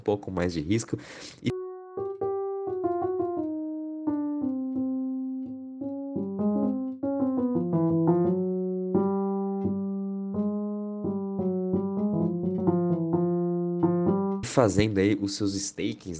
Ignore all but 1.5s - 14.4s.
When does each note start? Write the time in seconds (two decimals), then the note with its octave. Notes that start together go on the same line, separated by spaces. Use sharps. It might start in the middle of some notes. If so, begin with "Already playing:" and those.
Already playing: F#4
1.97 G4
2.21 G4
2.67 F#4
2.84 F4
3.02 F#4
3.19 F4
3.37 D#4
4.07 D4
4.41 C4
4.75 C4
5.46 C4
5.81 C#4
6.16 G3
6.39 G#3
6.55 C#4
6.62 C4
7.03 C#4
7.20 C4
7.37 B3
7.55 F3
7.73 E3
7.90 E3
8.07 F3
8.25 F#3
8.94 G3
9.65 G3
10.34 G#3
11.04 G3
11.39 F#3
11.73 G3
11.97 G#3
12.13 E3
12.20 F3
12.43 F#3
12.58 F#3
12.67 F3
12.90 E3
13.13 F3
13.83 F3
14.06 G3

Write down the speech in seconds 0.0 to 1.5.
pouco mais de risco e